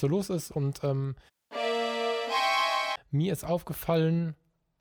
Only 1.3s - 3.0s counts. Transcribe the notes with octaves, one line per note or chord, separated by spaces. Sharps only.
A#3 D5 E5
D#5 E5 G5 G#5 C6 C#6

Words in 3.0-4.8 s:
mir ist aufgefallen,